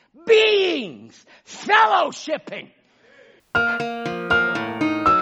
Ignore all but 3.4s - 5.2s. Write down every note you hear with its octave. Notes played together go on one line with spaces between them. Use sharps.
A#3 F6
A#3
F3
A#3 F6
A2
D#4
F#3 E6